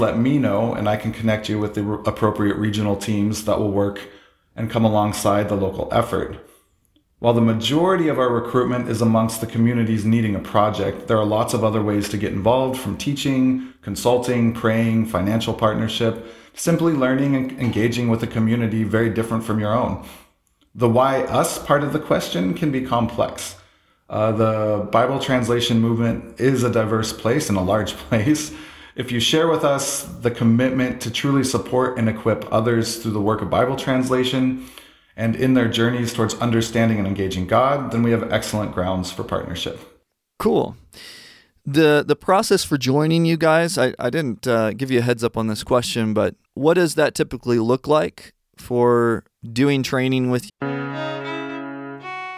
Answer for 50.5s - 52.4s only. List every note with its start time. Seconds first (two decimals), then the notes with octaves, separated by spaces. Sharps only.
50.62 C#3 B3
50.93 D#4
51.24 E4
52.02 F#4